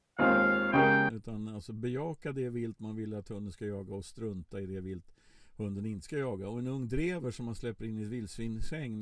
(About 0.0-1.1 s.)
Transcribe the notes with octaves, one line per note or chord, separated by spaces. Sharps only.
D#2 D#3 G#3 C4 F4 F5
C#3 G#3 C#4 G4 A#4 G5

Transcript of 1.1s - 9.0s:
Utan alltså bejaka det vilt man vill att hunden ska jaga och strunta i det vilt hunden inte ska jaga. Och en ung drever som man släpper in i ett vildsvinshägn.